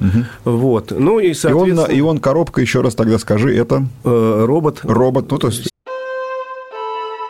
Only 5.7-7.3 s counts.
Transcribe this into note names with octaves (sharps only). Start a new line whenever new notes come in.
C5
A4 B5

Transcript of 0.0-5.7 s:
Угу. Вот. Ну и, соответственно... И он, и он коробка, еще раз тогда скажи, это... Э, робот. Робот. Ну, то есть...